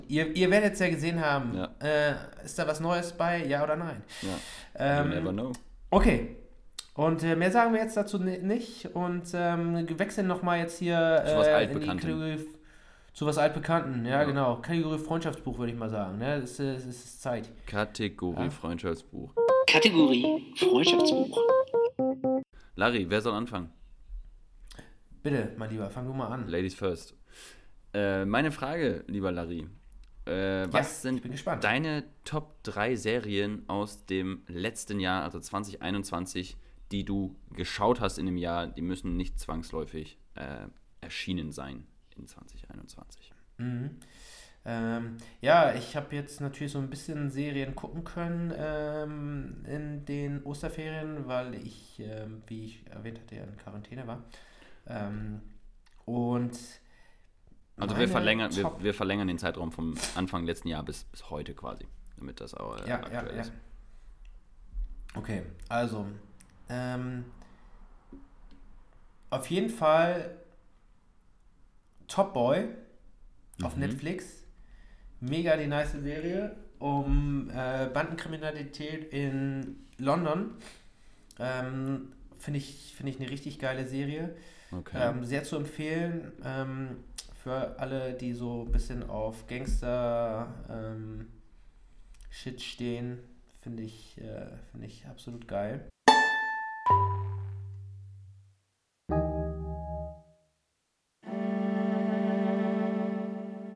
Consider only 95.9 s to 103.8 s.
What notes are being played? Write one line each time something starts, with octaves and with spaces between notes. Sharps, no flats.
A5
G2 B5
D2 D#3 E3 G4 D#5 G#5
G3 A3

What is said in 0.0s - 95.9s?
Ihr, ihr werdet es ja gesehen haben. Ja. Äh, ist da was Neues bei? Ja oder nein? Ja. you never Ähm, know. okay. Und äh, mehr sagen wir jetzt dazu ni- nicht. Und ähm, wir wechseln nochmal jetzt hier Zu was äh, in die Altbekanntem. Kategorie zu was Altbekannten. Ja, Ja. genau. Kategorie Freundschaftsbuch würde ich mal sagen. Ne? Es, ist, es ist Zeit. Kategorie Ja. Freundschaftsbuch. Kategorie Freundschaftsbuch. Larry, wer soll anfangen? Bitte, mein Lieber, fang du mal an. Ladies first. Äh, meine Frage, lieber Larry. Äh, was ich sind deine Top 3 Serien aus dem letzten Jahr, also 2021, die du geschaut hast in dem Jahr? Die müssen nicht zwangsläufig äh, erschienen sein in 2021. Mhm. Ähm, ja, ich habe jetzt natürlich so ein bisschen Serien gucken können ähm, in den Osterferien, weil ich, ähm, wie ich erwähnt hatte, ja in Quarantäne war. Ähm, und Also wir verlängern, wir, wir verlängern den Zeitraum vom Anfang letzten Jahr bis, bis heute quasi, damit das auch äh, ja, aktuell ja, ja. ist. Okay, also ähm, auf jeden Fall Top Boy auf Mhm. Netflix. Mega die nice Serie um äh, Bandenkriminalität in London. Ähm, Finde ich, find ich eine richtig geile Serie. Okay. Ähm, sehr zu empfehlen ähm, für alle, die so ein bisschen auf Gangster ähm, Shit stehen. Finde ich, äh, finde ich absolut geil.